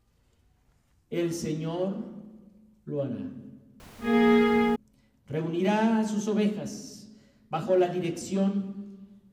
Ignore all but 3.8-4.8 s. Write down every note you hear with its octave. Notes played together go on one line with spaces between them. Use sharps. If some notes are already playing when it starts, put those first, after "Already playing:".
A#3 G#4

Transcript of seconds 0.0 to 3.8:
El Señor lo hará.